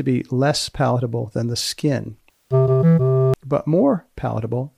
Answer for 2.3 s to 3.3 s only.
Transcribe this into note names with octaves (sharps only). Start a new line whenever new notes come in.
C3
C3
E3
C3